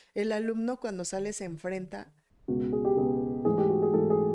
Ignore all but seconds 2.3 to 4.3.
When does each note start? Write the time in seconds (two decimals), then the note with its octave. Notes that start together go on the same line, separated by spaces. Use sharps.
2.48 C#2 B2 G#3 B3 F#4
2.73 G#4
2.85 G4
2.96 C#2 B2 G#3 B3 G#4
3.45 G#2 E3 A3 G#4
3.58 G4
3.69 F#4
3.82 G#4
3.94 G#2 E3 A3 A4
4.10 G#4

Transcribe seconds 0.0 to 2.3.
El alumno cuando sale se enfrenta